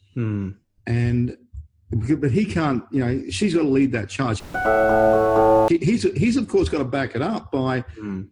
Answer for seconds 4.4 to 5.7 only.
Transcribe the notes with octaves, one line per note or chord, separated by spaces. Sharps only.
F#5
A2 E5
A2
A3
A2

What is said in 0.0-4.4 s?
Mm. And but he can't, you know, she's got to lead that charge.